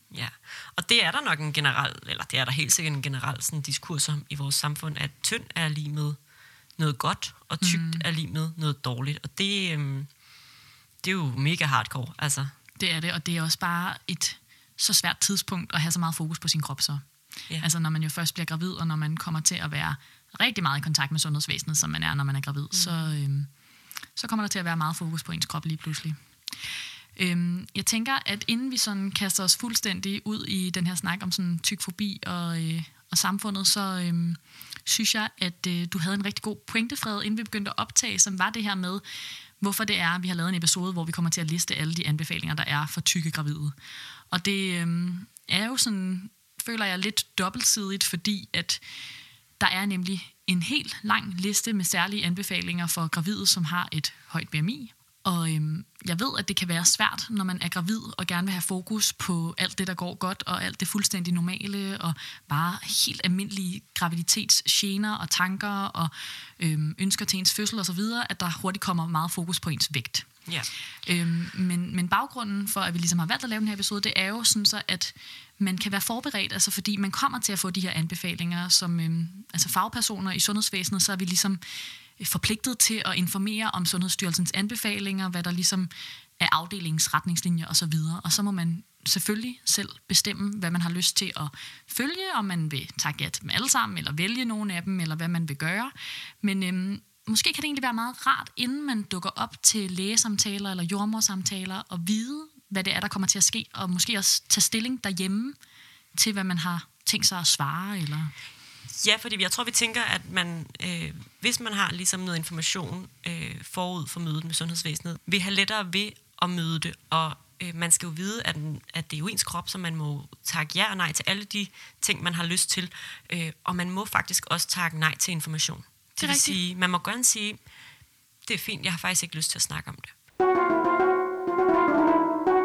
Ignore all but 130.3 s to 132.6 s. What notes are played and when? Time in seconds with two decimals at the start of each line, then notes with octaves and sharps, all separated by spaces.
130.40 F#4
130.55 F4
130.70 E4
130.84 F4
131.00 F#4
131.47 F4
131.58 F#4
131.69 E4
131.74 F4
131.88 D4
131.94 E4
131.98 D#4
132.07 E4
132.47 F#4